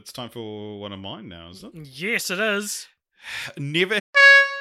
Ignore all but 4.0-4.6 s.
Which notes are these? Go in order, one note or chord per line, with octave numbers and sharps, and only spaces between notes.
C#5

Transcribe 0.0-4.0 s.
it's time for one of mine now, is it? yes, it is. Never